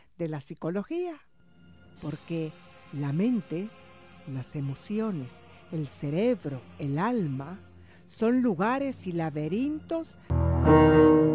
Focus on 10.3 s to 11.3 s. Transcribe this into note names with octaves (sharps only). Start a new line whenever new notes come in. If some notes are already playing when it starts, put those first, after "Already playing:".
Already playing: E2 B2
D#3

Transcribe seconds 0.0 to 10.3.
de la psicología. Porque la mente, las emociones, el cerebro, el alma, son lugares y laberintos